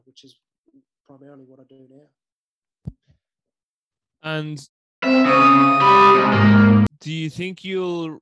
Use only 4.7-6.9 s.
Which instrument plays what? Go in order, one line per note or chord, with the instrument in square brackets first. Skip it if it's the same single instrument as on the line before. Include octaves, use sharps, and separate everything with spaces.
[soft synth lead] C4 [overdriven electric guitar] E5
[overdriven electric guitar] C#3 [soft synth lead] D#6
[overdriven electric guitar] G4 B5
C3 G#3
[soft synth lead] G#2 [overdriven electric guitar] A#3